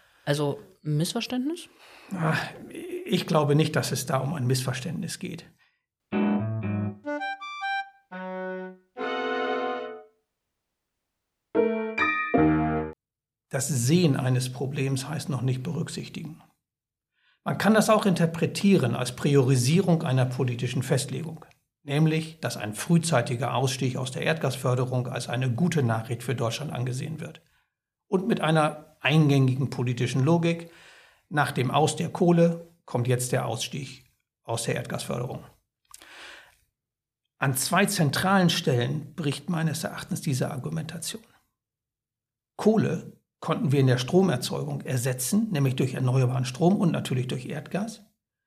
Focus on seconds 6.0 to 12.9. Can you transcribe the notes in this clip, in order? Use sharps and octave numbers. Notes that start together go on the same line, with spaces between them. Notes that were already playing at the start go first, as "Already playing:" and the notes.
F#3 G#3 A#3 D4 E4 F#4
A2
G#2 F#3
D4
G5
D6
G5
F#3
C3 B3 F4 A4 D#5 F#5
A3 A#4
D#6 A6 A#6 D7
D#2 A#3